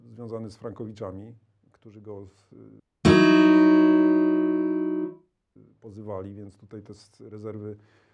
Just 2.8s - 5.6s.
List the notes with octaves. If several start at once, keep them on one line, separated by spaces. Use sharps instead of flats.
F#3 D#4 E4